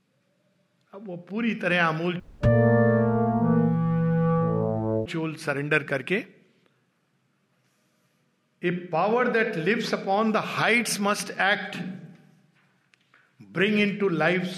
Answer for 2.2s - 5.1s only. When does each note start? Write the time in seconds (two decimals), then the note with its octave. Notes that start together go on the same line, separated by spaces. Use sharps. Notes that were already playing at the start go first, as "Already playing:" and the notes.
2.43 A#2 A3 A#3 D5
3.40 E3
4.41 A2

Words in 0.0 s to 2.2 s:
वो पूरी तरह आमूल